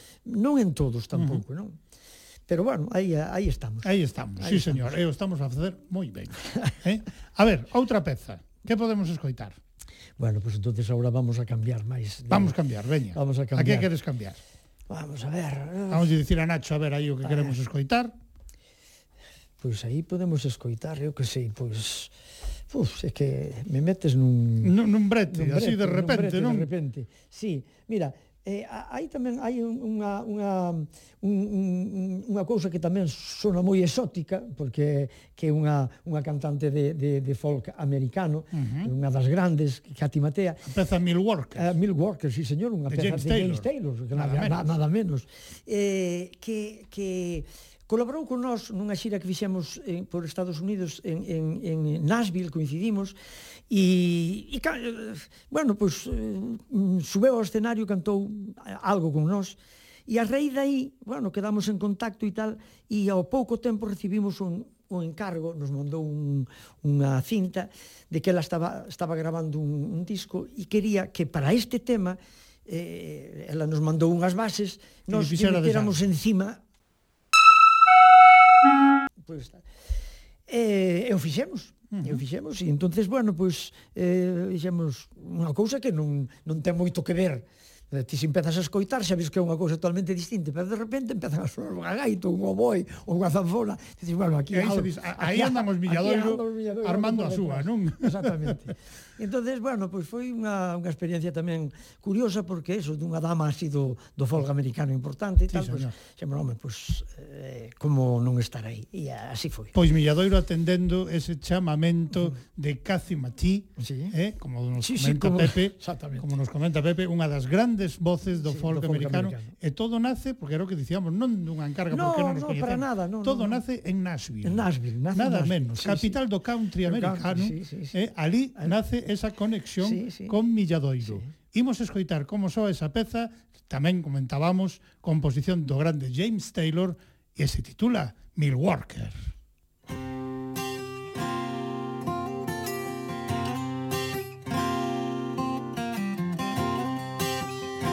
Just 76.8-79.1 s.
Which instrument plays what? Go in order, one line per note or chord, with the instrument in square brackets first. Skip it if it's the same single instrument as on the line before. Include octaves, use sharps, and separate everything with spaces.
[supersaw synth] E6
[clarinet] F#5
C#4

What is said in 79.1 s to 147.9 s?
pois, pues, eh, e o fixemos. Uh -huh. E fixemos, e entonces, bueno, pois, eh, fixemos unha cousa que non, non ten moito que ver ti se empezas a escoitar xa ves que é unha cousa totalmente distinta, pero de repente empezan a sonar unha gaita, un oboi, unha zanfona, e dices, bueno, aquí, aí, diz, aí andan os milladoiro armando a súa, non? Exactamente. entonces, bueno, pois pues foi unha, unha experiencia tamén curiosa porque eso dunha dama así do, do folk americano importante e tal, sí, pois, pues, sempre, home, pois, pues, eh, como non estar aí? E así foi. Pois Milladoiro atendendo ese chamamento mm. de Cathy Matí, sí. eh, como nos sí, comenta sí, como, Pepe, como nos comenta Pepe, unha das grandes grandes voces do sí, folk, do folk americano, americano e todo nace, porque era o que dicíamos, non dunha encarga no, porque non nos no, para nada, no, todo no, nace en Nashville. En Nashville, nace nada Nashville, menos, sí, capital sí. do country americano. Country, sí, sí, sí. Eh, ali nace esa conexión sí, sí. con Milladoiro. Sí. Imos escoitar como soa esa peza, tamén comentábamos, composición do grande James Taylor, e se titula Milwaukee.